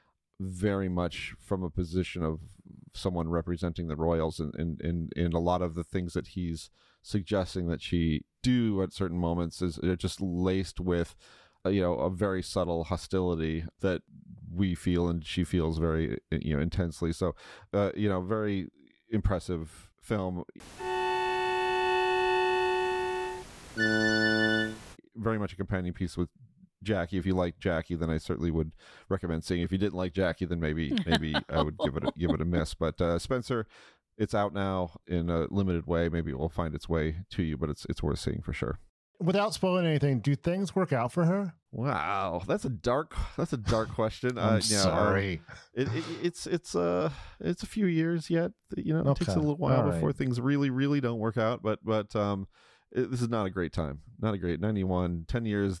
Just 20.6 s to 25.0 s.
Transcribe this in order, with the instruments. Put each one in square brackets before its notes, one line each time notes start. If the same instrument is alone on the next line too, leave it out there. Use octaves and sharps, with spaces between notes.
[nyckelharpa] F#4 A5
[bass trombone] A2 [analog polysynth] F#6 A6